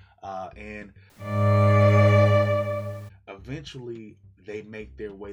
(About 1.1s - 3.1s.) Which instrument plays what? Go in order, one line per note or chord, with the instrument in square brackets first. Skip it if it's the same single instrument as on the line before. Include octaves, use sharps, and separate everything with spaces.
[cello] G#2 D5